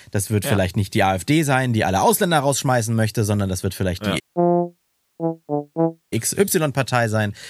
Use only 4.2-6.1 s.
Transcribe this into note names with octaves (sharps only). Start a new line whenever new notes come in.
F3
E3
D3
E3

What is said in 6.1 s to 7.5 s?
ja. XY-Partei sein.